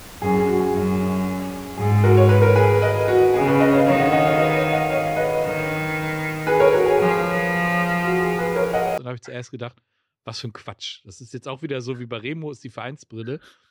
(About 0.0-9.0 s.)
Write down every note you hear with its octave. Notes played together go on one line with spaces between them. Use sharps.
F#2 G#4
G#4
F#4
G#4
F#2
G#2 G#4
G#4
F#4 A#4
C#5
B4
A#4
G#4 B4
B4 D#5
F#4
C#3 G#4
G#4 B4
B4 D#5
C#5 F5
D#3 C#5 F5
D#5 F#5
D#5 F#5
C#5 F5
B4 D#5
C#5 F5
D#5 F#5
C#5 F5
B4 D#5
D#3
G#4 B4
A#4 C#5
F#4 A#4
G#4
F3 G#4
F#4
G#4
G#4 B4
A#4 C#5
D#5 F#5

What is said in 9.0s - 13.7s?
Und da habe ich zuerst gedacht, was für ein Quatsch. Das ist jetzt auch wieder so wie bei Remo ist die Vereinsbrille.